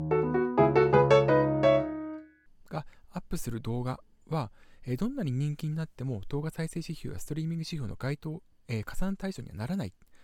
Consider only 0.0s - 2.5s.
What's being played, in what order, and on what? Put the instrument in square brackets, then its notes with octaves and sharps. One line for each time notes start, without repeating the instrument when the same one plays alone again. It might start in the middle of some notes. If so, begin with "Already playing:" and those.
Already playing: [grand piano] D#2
F#4 A4
B3
F#4
C#2 E4 G#4
F#4 A4
C#2 G#4 B4
A4 C#5
D#4 B4 D#5
C#5 E5